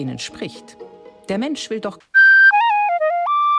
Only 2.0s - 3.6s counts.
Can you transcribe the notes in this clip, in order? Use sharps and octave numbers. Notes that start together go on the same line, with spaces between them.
G6
G#5
A#5
G#5
F5
D#5
F5
D6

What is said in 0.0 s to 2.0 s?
ihnen spricht. Der Mensch will doch